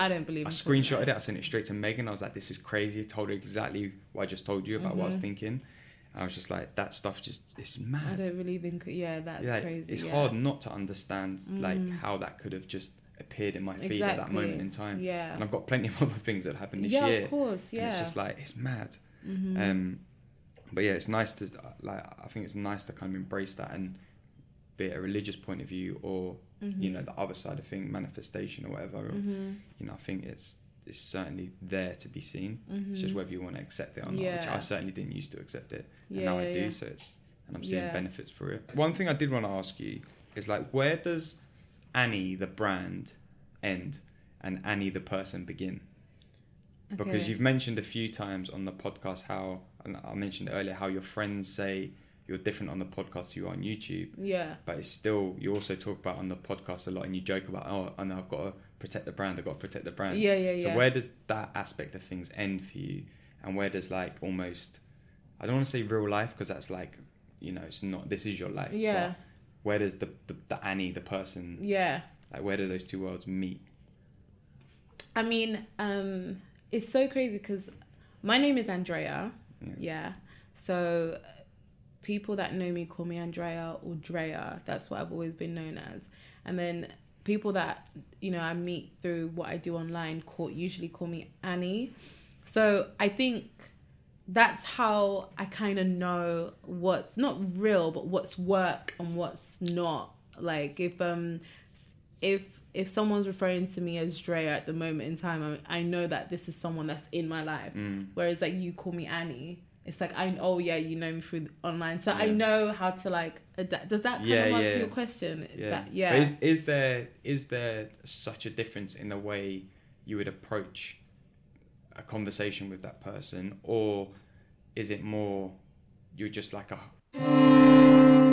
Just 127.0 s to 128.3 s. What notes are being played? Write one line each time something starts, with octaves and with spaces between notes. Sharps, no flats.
D3 C4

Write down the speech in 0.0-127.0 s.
I don't believe. It. I screenshotted it. I sent it straight to Megan. I was like, "This is crazy." I told her exactly what I just told you about what I was Mhm. thinking. And I was just like, "That stuff just it's mad." I mad." don't believe in. Yeah, that's yeah, crazy. it's yeah. hard not to understand like Mm. how that could have just appeared in my feed at that moment in time. Yeah. And I've got plenty of other things that happened this yeah, year. of course. Yeah. it's just like it's mad. Mhm. Um, but yeah, it's nice to like. I think it's nice to kind of embrace that and be it a religious point of view or you Mhm. know the other side of thing, manifestation or whatever. Or, Mhm. You know, I think it's it's certainly there to be seen. It's just Mhm. whether you want to accept it or not. Which I certainly didn't used to accept it, and Yeah, now I yeah, do. yeah. So it's and I'm seeing Yeah. benefits for it. One thing I did want to ask you is like, where does Annie the brand end and Annie the person begin? Because you've mentioned a few times on the podcast how, and I mentioned earlier how your friends say you're different on the podcast you are on YouTube, Yeah. but it's still you also talk about on the podcast a lot, and you joke about oh, I know I've got to protect the brand, I've got to protect the brand. Yeah, yeah, So yeah. So where does that aspect of things end for you, and where does like almost, I don't want to say real life because that's like, you know, it's not. This is your life. Yeah. Where does the, the the Annie, the person, Yeah. like where do those two worlds meet? I mean, um, it's so crazy because my name is Andrea. Yeah. Yeah. So people that know me call me Andrea or Drea. That's what I've always been known as. And then people that you know I meet through what I do online call usually call me Annie. So I think that's how I kind of know what's not real, but what's work and what's not. Like if um if if someone's referring to me as Drea at the moment in time, I, I know that this is someone that's in my life. Mm. Whereas like you call me Annie, it's like I oh yeah you know me through online, so I know how to like adapt. Does that kind Yeah, of answer yeah. your question? Yeah. That, yeah. But is is there is there such a difference in the way you would approach a conversation with that person, or is it more you're just like a